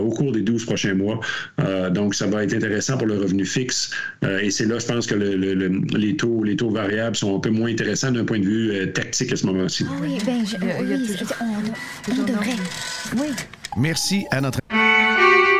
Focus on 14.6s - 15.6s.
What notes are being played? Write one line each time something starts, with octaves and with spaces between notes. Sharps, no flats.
A3 F#5
F#4 G4